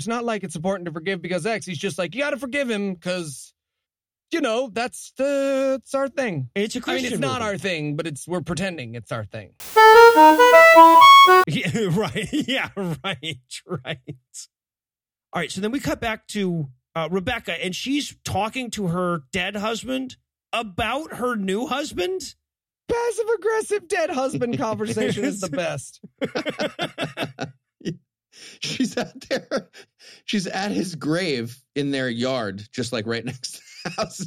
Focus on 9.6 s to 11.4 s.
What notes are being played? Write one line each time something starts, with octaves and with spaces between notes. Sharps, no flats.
A4
A#4
D#4
B4
E5
E4
C#6
F#4